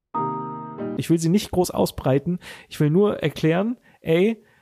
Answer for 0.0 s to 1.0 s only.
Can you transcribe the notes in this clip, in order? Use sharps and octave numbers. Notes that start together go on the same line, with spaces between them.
C3 D#3 A#3 A#5 D#6
A#2 G3 D#4